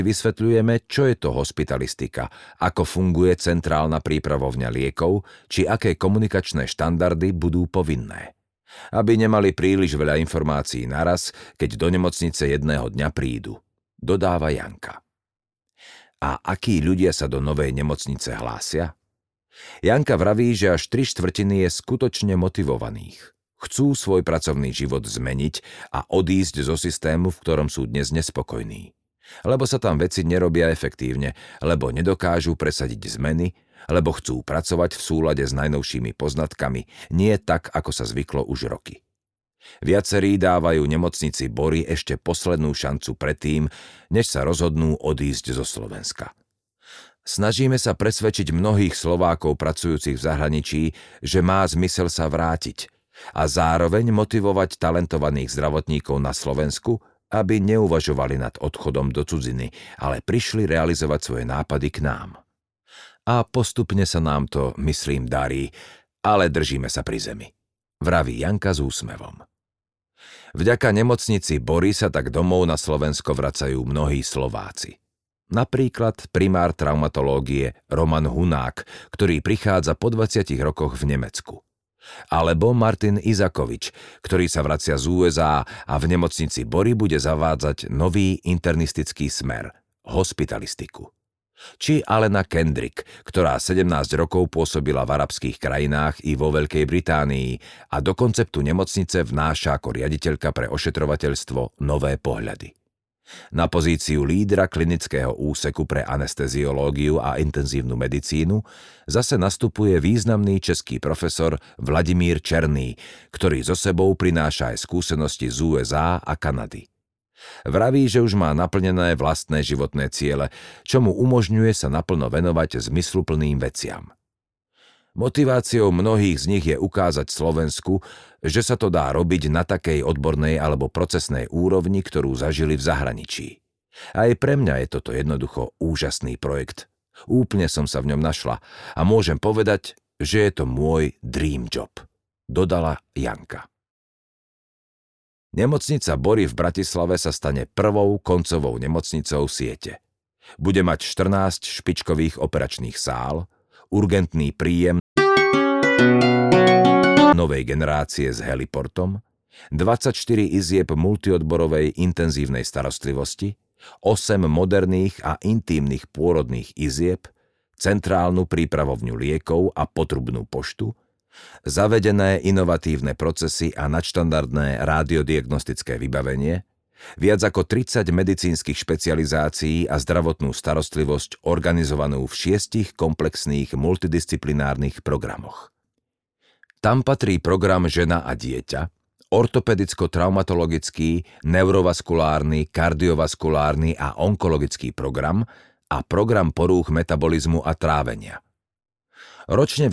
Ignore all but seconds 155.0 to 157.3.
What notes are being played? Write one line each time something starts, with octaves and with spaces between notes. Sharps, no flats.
G4
C#6
C#4
B4
B2
F5
F#3
C#6
C#4
F#5
D4